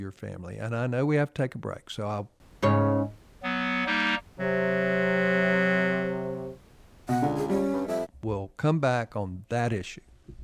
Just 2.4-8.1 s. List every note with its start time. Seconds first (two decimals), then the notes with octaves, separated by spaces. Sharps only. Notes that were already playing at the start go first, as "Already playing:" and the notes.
2.62 G#2 C#3 C#5
3.43 F#3 B3
3.86 G3 A#3 D#4
4.39 C3 F#3
7.09 B2 F#5
7.22 C#2 D3
7.37 G#4
7.49 G3 C#4
7.73 G2
7.88 F2 E5